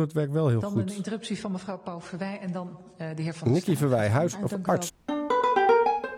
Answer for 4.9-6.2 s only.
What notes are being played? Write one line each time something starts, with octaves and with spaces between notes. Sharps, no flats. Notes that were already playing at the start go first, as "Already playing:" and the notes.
D4
B4
B4
G4
A#4
G#5
C5